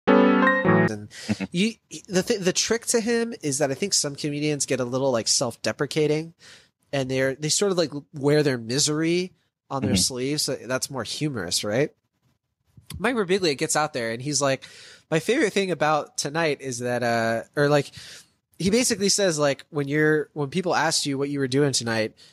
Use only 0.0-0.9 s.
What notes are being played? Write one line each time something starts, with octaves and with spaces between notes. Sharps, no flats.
G3 B3 C#4 A4
C5 A#6
A2 E3 F#3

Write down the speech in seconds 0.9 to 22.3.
And you the th- the trick to him is that I think some comedians get a little like self-deprecating and they're they sort of like wear their misery on their sleeves. So that's more humorous right? Mike Birbiglia gets out there and he's like my favorite thing about tonight is that uh or like he basically says like when you're when people asked you what you were doing tonight